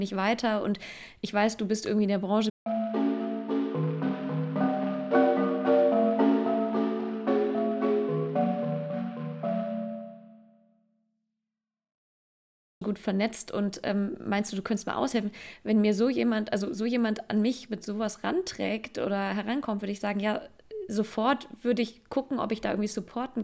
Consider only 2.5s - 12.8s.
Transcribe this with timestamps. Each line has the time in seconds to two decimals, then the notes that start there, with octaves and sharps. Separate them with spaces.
2.66 A3
2.94 C#4 F#4 A4
3.20 A3
3.48 C#4 F#4 A4
3.75 D#3
4.02 G3 C4
4.29 D#3
4.56 G3
4.61 C4
4.83 G3
5.11 C4 F4 A#4 D5
5.37 G3
5.65 C4 F4 A#4 D5
5.92 A3
6.19 C#4 F#4 A4
6.46 A3
6.73 C#4 F#4 A4
6.99 A3
7.27 C4 F4 G#4 C#5
7.55 A3
7.81 C4 F4 G#4 C#5
8.09 D#3
8.35 F#3 A#3
8.62 D#3
8.90 F#3 A#3
9.17 D#3
9.43 F#3 A3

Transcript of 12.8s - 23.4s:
gut vernetzt und ähm, meinst du, du könntest mal aushelfen. Wenn mir so jemand, also so jemand an mich mit sowas ranträgt oder herankommt, würde ich sagen, ja, sofort würde ich gucken, ob ich da irgendwie supporten